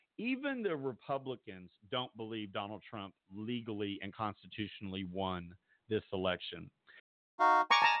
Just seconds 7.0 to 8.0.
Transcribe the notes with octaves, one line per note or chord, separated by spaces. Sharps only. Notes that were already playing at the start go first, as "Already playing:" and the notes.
D#4 F#4 F5
G#5 A#5 C#6 D6
A5 A#5